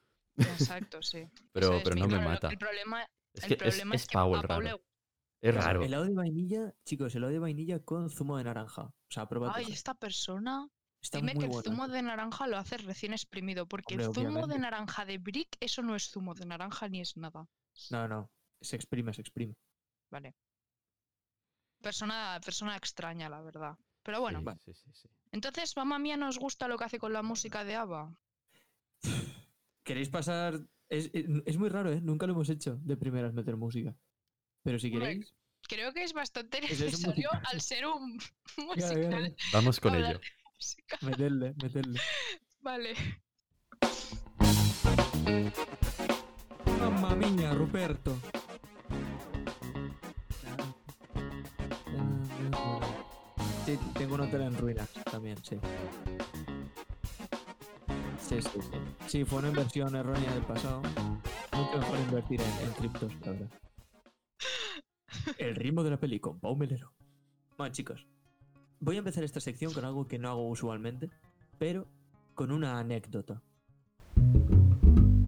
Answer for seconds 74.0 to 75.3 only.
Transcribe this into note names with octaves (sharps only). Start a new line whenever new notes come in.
B2
D#2
F#2 B2
D2 A#3
G1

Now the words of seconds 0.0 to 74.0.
Exacto, sí. Pero- es pero no me mata. El problema, Es el que es, problema es que a le- Es raro. Helado de vainilla, chicos, helado de vainilla con zumo de naranja. O sea, prueba. Ay, esta persona. Está Dime que el zumo de naranja lo hace recién exprimido, porque Hombre, el zumo de naranja de Brick, eso no es zumo de naranja ni es nada. No, no. Se exprime, se exprime. Vale. Persona, persona extraña, la verdad. Pero bueno, Sí, sí, sí, sí. entonces, mamá mía, ¿nos gusta lo que hace con la música de ABBA? ¿Queréis pasar? Es, es- es muy raro, ¿eh? Nunca lo hemos hecho de primeras meter música. Pero si queréis. Creo que es bastante Es- es necesario musical. al ser un musical. ya, ya. Vamos con hablar ello. Meterle, meterle. Vale. Mamma mía, Ruperto. Sí, tengo un hotel en ruinas también, sí. Sí, sí, sí. Sí, fue una inversión errónea del pasado. Mucho mejor invertir en, en criptos, la verdad. El ritmo de la peli con Pau Melero. Bueno, chicos, voy a empezar esta sección con algo que no hago usualmente, pero con una anécdota.